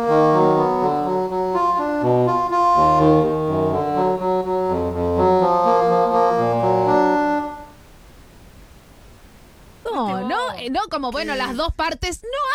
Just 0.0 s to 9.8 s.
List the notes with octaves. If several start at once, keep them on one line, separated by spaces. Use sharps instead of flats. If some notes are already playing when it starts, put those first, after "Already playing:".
Already playing: A#3
D#3
F#3
B3
D3
F#3
F#3
F4
D4
B2
F4
F4
D#2
D#3
D#3
F#2
D3
F#3
F#3
F#3
F2
F2
F#3
F3
A#3
F3
A#3
A#2
F#3
D4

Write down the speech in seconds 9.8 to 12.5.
vos. No, eh, no, como bueno, las dos partes. No